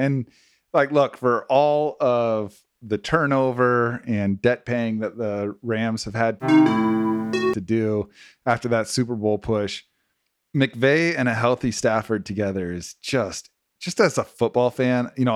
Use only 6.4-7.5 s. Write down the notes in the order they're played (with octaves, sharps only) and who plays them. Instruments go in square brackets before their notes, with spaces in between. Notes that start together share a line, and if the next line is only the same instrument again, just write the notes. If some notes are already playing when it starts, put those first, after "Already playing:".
Already playing: [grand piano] C3 D#3
[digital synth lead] D#4
[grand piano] A2 [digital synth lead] E4
[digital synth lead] F#4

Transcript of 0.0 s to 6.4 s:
And like look, for all of the turnover and debt paying that the Rams have had